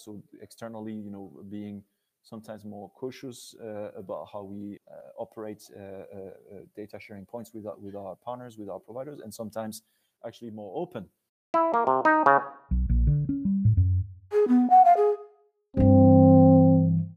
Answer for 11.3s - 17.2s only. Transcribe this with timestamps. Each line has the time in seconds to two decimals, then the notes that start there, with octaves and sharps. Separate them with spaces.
11.54 E4
11.74 A#3
11.87 C3
12.05 D#4
12.26 C#3
12.71 B1
12.89 A#1
13.07 D3
13.29 C#4
13.45 G3
13.65 A2
13.77 F#2
14.32 G#4
14.48 B3
14.70 F#5
14.85 F5
14.97 G#4
15.77 G2 E3 C4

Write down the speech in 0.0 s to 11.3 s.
So externally you know being sometimes more cautious uh, about how we uh, operate uh, data sharing points with our, with our partners, with our providers, and sometimes actually more open